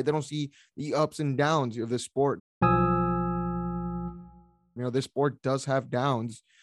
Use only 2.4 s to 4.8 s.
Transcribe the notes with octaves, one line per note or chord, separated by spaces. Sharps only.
B1 F3 G#5 D#6 E6